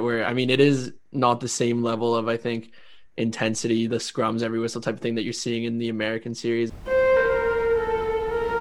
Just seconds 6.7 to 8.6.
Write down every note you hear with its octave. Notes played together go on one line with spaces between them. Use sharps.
C5
A#4
A4
A#4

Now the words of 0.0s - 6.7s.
Where I mean, it is not the same level of I think intensity, the scrums, every whistle type of thing that you're seeing in the American series.